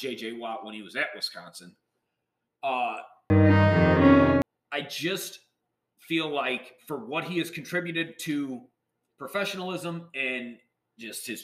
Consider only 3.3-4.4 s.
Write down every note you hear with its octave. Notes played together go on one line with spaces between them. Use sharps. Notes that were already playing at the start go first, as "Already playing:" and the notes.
Already playing: G2 D#3
D#4
F2 C3 D#3
C#4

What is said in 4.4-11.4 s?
I just feel like for what he has contributed to professionalism and just his